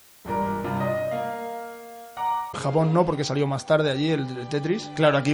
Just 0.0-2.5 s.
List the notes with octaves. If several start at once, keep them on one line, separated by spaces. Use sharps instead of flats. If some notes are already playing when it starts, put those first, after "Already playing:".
E1 G2 A#2 A#4
G2 C3 F4
D#5
A#3 F5
F#5 A#5 D6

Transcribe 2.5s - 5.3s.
Japón no porque salió más tarde allí el, el Tetris. Claro, aquí